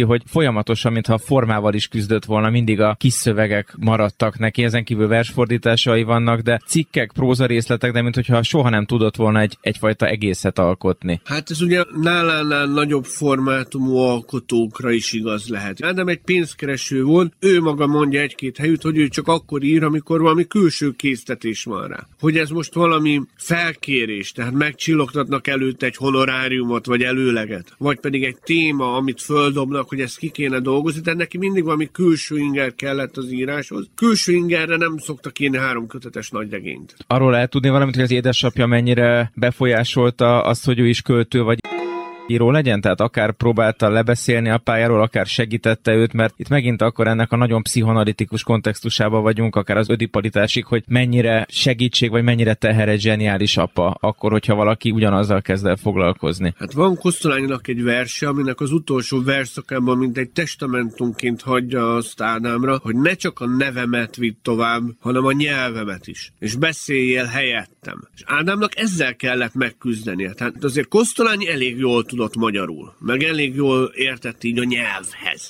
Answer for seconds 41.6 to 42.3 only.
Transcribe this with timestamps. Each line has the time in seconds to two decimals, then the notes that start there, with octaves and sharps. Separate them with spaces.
41.64 G#4
41.71 F4
41.78 B4